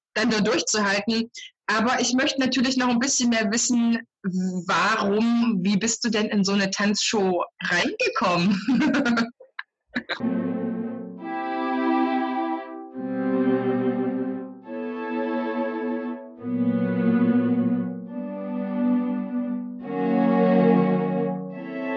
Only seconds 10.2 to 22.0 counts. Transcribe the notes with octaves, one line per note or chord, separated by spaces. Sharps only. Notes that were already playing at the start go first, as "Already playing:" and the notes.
Already playing: A#2 F#3 A3 C4
C4 E4 G4
B2 G3 C4
B3 E4 A4 C#5
A#2 F#3 B3
G3 B3 D4
D#3 F#3 A#3 C#4 F#4
C4 E4 A4 C#5 E5